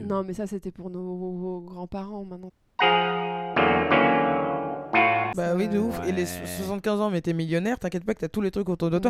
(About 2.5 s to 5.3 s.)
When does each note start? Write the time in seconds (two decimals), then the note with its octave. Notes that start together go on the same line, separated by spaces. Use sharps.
2.79 F3 G#4 F#5 A#5
3.56 E2 D3 F#3 A#3
3.91 D#2 D3 E3 F#3 A#3 C#4
4.93 A2 F4 F#4